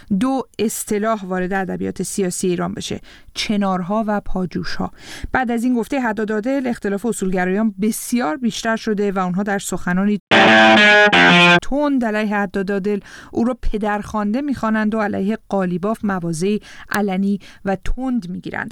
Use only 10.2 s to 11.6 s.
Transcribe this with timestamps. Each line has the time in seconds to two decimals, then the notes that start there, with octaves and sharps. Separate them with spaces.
10.32 A2 G3
10.47 A2
10.77 G#3
11.13 F2
11.29 F3